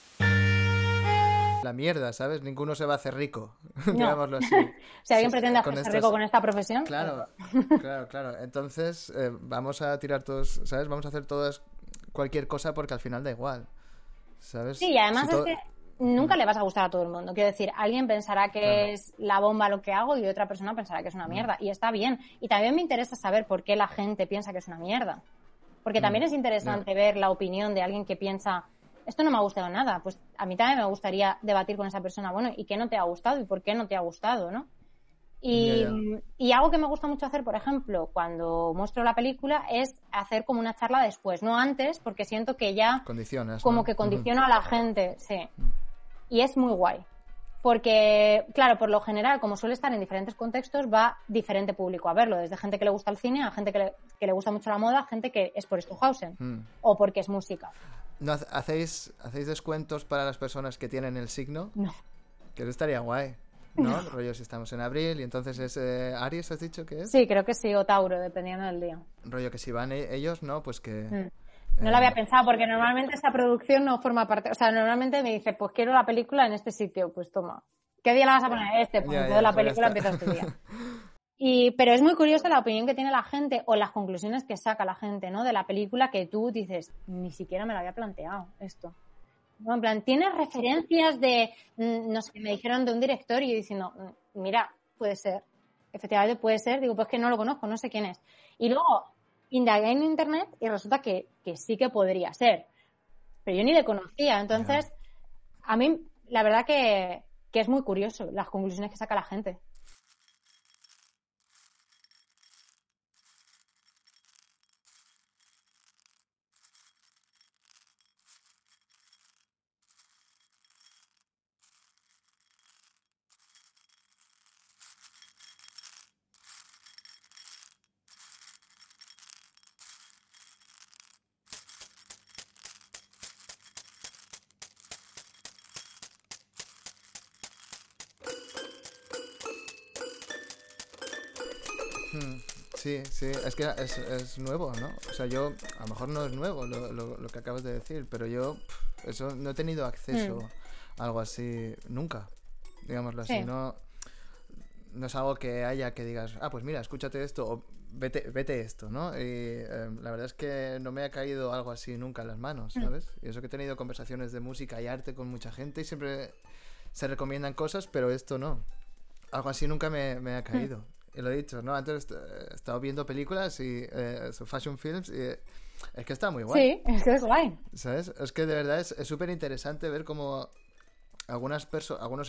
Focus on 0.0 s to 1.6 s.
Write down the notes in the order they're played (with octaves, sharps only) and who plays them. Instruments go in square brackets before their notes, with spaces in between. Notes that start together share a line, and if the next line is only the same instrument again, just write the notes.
[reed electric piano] G2 A6 [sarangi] A#4
[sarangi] G#4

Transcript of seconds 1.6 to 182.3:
la mierda, ¿sabes? Ninguno se va a hacer rico, digámoslo así. Si alguien pretende hacerse estas- rico con esta profesión, Claro, claro, claro. Entonces, eh, vamos a tirar todos, ¿sabes? Vamos a hacer todas cualquier cosa porque al final da igual, ¿sabes? Sí, y además Si es que nunca le vas a gustar a todo el mundo. Quiero decir, alguien pensará que Claro. es la bomba lo que hago y otra persona pensará que es una mierda. Y está bien. Y también me interesa saber por qué la gente piensa que es una mierda. Porque también es interesante ver la opinión de alguien que piensa, esto no me ha gustado nada. Pues a mí también me gustaría debatir con esa persona, bueno, ¿y qué no te ha gustado? ¿Y por qué no te ha gustado? ¿no? Y, y algo que me gusta mucho hacer, por ejemplo, cuando muestro la película, es hacer como una charla después, no antes, porque siento que ya Condiciones. como ¿no? que condiciona a la gente, sí. Y es muy guay. Porque, claro, por lo general, como suele estar en diferentes contextos, va diferente público a verlo. Desde gente que le gusta el cine a gente que le, que le gusta mucho la moda, gente que es por Stuhausen Mm. o porque es música. ¿No hacéis, ¿Hacéis descuentos para las personas que tienen el signo? No. Que eso estaría guay, ¿no? Rollo si estamos en abril y entonces es eh, Aries, ¿has dicho que es? Sí, creo que sí, o Tauro, dependiendo del día. Rollo que si van e- ellos, ¿no? Pues que... Mm. No lo había pensado porque normalmente esa producción no forma parte. O sea, normalmente me dice, pues quiero la película en este sitio, pues toma. ¿Qué día la vas a poner? Este, pues Ya, ya, la película empieza este día. Y, pero es muy curiosa la opinión que tiene la gente o las conclusiones que saca la gente, ¿no? De la película que tú dices, ni siquiera me lo había planteado esto. No, en plan, tienes referencias de, mm, no sé, me dijeron de un director y yo diciendo, mm, mira, puede ser. Efectivamente puede ser. Digo, pues que no lo conozco, no sé quién es. Y luego indagué en internet y resulta que, que sí que podría ser. Pero yo ni le conocía. Entonces, a mí, la verdad que, que es muy curioso las conclusiones que saca la gente. Sí, es que es, es nuevo, ¿no? O sea, yo, a lo mejor no es nuevo lo, lo- lo que acabas de decir, pero yo, eso no he tenido acceso a algo así nunca, digámoslo así, Sí. no, no es algo que haya que digas, ah, pues mira, escúchate esto o vete, vete esto, ¿no? Y eh, la verdad es que no me ha caído algo así nunca en las manos, ¿sabes? Y eso que he tenido conversaciones de música y arte con mucha gente y siempre se recomiendan cosas, pero esto no. Algo así nunca me, me ha caído. Y lo he dicho, ¿no? Antes est- he estado viendo películas y eh, fashion films y eh, es que está muy guay. Sí, es que es guay. ¿Sabes? Es que de verdad es súper interesante ver cómo algunas algunos